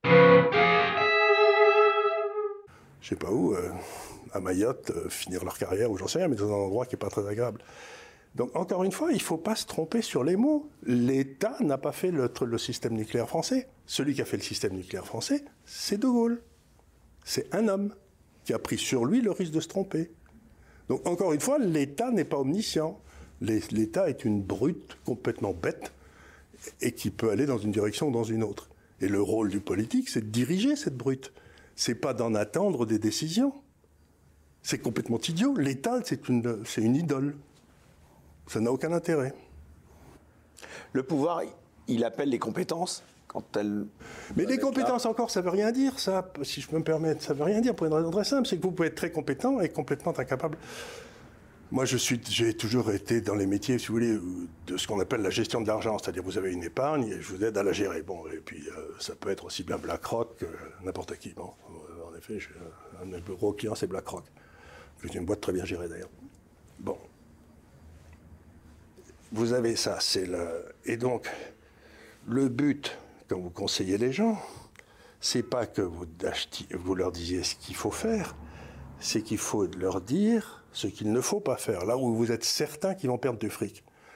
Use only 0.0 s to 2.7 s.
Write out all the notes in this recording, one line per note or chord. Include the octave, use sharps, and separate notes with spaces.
C#3 F3 B4
G4 G#4 F5
E5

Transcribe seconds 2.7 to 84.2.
je sais pas où, euh, à Mayotte, euh, finir leur carrière ou j'en sais rien, mais dans un endroit qui est pas très agréable. Donc encore une fois, il faut pas se tromper sur les mots. L'État n'a pas fait le, le système nucléaire français. Celui qui a fait le système nucléaire français, c'est De Gaulle. C'est un homme qui a pris sur lui le risque de se tromper. Donc encore une fois, l'État n'est pas omniscient. L'État est une brute complètement bête et qui peut aller dans une direction ou dans une autre. Et le rôle du politique, c'est de diriger cette brute. C'est pas d'en attendre des décisions. C'est complètement idiot. L'État, c'est une, c'est une idole. Ça n'a aucun intérêt. Le pouvoir, il appelle les compétences quand elle. Mais les compétences encore, ça veut rien dire, ça, si je peux me permettre. Ça veut rien dire pour une raison très simple, c'est que vous pouvez être très compétent et complètement incapable. Moi, je suis, j'ai toujours été dans les métiers, si vous voulez, de ce qu'on appelle la gestion de l'argent, c'est-à-dire vous avez une épargne et je vous aide à la gérer. Bon, et puis euh, ça peut être aussi bien BlackRock que n'importe qui. Bon, euh, en effet, un de mes gros clients, c'est BlackRock. C'est une boîte très bien gérée d'ailleurs. Bon, vous avez ça, c'est le, et donc le but quand vous conseillez les gens, c'est pas que vous, leur disiez ce qu'il faut faire, c'est qu'il faut leur dire ce qu'il ne faut pas faire, là où vous êtes certain qu'ils vont perdre du fric.